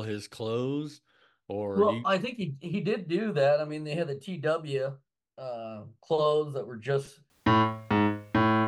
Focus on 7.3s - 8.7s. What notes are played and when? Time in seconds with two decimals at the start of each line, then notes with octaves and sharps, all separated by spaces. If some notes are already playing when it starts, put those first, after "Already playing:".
7.46 A2
7.91 G#2
8.35 A2